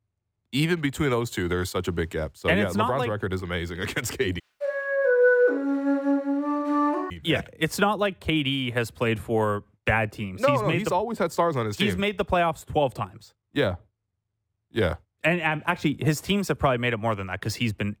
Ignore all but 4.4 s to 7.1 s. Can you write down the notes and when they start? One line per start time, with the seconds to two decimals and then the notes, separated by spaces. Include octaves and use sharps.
4.61 D5
4.65 C#5
5.05 B4
5.48 C#4
6.36 D4
6.65 D4
6.94 F#4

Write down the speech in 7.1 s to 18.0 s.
man. Yeah, it's not like KD has played for bad teams. No, he's no, made he's the, always had stars on his he's team. He's made the playoffs 12 times. yeah. Yeah. And um, actually, his teams have probably made it more than that because he's been